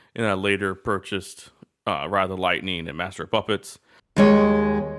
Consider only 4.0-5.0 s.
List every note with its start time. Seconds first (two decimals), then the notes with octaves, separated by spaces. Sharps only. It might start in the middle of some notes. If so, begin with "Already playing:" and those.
4.16 D#2 G#3 C#5